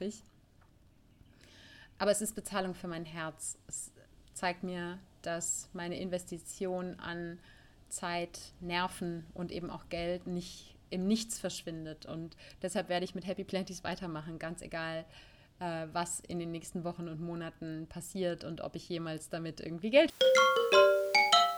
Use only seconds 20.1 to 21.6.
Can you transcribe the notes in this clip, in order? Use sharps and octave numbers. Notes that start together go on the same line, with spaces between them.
C5
C#6 F6 C7
A#4
G4 D5 C6 F6
G#5 C#7
F5 E6 F#7 G7